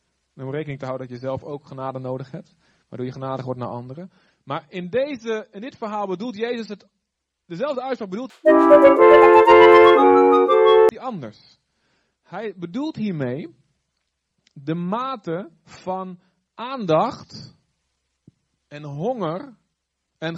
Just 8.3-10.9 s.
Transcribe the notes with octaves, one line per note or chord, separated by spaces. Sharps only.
C#4 E4 G4 D#5
D5
C#5
F4 A4 C5 C#5
D5
G#5
A5
F4 A4 C5 A#5
B5
C6
C#6
C#4 F#4 A#4 D#6
E6
D#6
F#4 A4 C5 D6
C#6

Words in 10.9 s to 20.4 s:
hij anders. Hij bedoelt hiermee de mate van aandacht en honger en